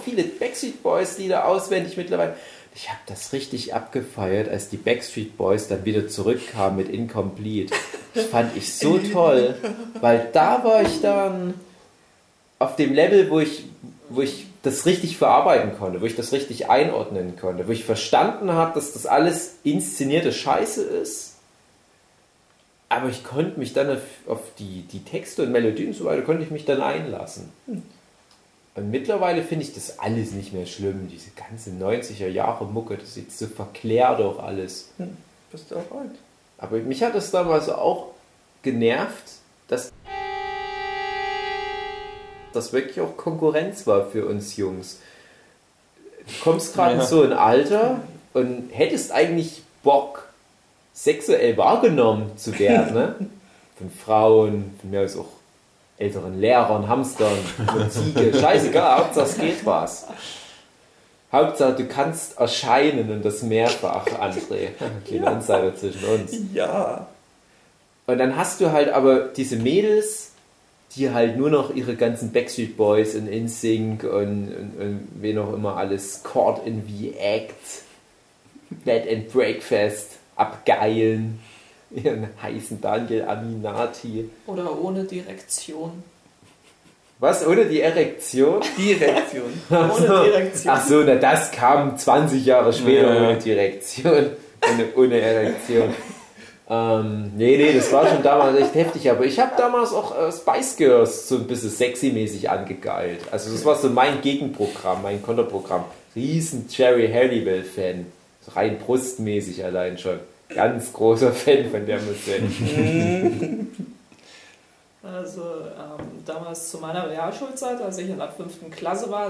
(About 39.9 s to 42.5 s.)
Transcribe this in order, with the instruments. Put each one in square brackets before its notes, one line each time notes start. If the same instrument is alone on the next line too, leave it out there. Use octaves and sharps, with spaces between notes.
[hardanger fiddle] G4 G#4